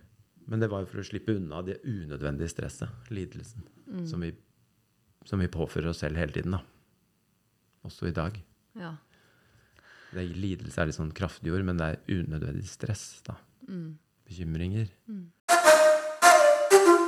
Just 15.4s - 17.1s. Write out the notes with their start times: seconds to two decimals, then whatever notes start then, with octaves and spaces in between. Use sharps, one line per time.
15.49 F5
15.64 D#5
16.23 F5
16.32 D#5
16.40 D5
16.71 G4
16.85 F4